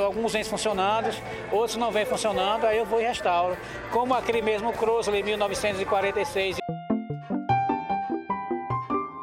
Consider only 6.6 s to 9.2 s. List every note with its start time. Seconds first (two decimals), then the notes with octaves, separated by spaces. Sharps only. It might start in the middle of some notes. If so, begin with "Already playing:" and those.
Already playing: F5
6.69 E3
6.90 A3 C4 F4 A4
7.10 D3
7.30 G3 B3 D4
7.49 B2 G5
7.69 B3 D4 G4 A5
7.90 G3 G5
8.10 B3 E4 G4
8.29 G3 B5
8.51 B3 F4
8.70 B2 C6
8.90 B3 D4 G4 D6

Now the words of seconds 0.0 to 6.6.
alguns vêm funcionando, outros não vêm funcionando, aí eu vou e restauro. Como aquele mesmo Crossley 1946